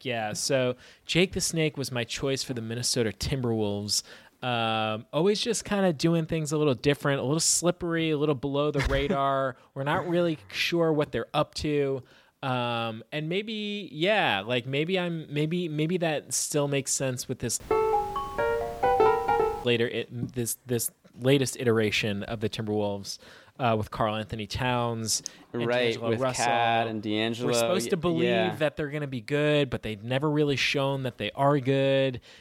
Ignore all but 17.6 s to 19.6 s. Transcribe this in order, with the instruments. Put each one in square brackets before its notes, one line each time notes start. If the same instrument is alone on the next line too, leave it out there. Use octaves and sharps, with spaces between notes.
[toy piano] G4 [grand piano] A4
[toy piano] G#5
C#6
[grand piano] A#4 [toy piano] D5
[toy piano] F5
[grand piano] B4 [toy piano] G5
[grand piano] A4
[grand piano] A#4 [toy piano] B5
[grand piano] A#4 [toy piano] G#5
[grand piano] A4